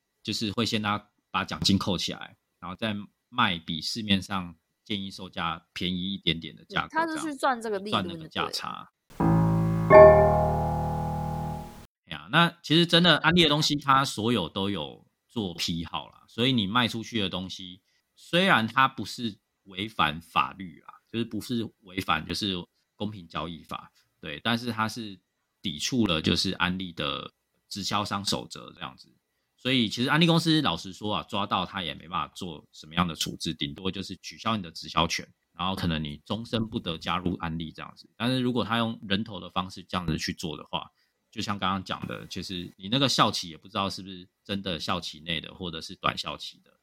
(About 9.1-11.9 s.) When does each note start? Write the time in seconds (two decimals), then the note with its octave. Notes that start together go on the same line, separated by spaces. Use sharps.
9.20 A1
9.90 D#1 F4 G4 D#5 G#5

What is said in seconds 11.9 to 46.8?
哎呀，那其实真的安利的东西，它所有都有做批号啦，所以你卖出去的东西，虽然它不是违反法律啊，就是不是违反就是公平交易法，对，但是它是抵触了就是安利的直销商守则这样子。所以其实安利公司老实说啊，抓到他也没办法做什么样的处置，顶多就是取消你的直销权。然后可能你终身不得加入安利这样子，但是如果他用人头的方式这样子去做的话，就像刚刚讲的，其实你那个校企也不知道是不是真的校企内的，或者是短校企的。